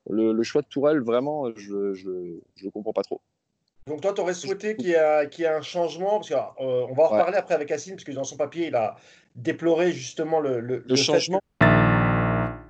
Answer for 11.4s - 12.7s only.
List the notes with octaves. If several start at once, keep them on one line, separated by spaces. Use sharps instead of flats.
A#1 D#3 E5 A6